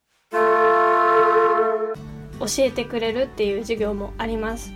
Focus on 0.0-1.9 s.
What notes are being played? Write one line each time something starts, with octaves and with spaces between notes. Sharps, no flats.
A3 F4 A4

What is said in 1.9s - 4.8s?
教えてくれるっていう授業もあります。